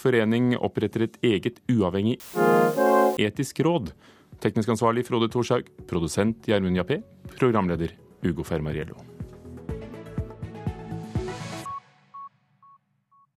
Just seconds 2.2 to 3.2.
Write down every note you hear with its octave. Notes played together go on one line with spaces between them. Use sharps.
D#3 F3 G#3 A#3 F4 G#4
A3 C#4 F#4 C5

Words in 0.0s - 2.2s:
forening oppretter et eget uavhengig